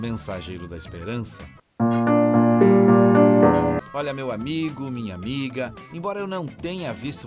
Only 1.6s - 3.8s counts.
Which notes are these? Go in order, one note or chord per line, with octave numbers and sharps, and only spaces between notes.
A#2
D4
A#2
G3
A#2
D4
E2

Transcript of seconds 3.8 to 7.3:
Olha, meu amigo, minha amiga, embora eu não tenha visto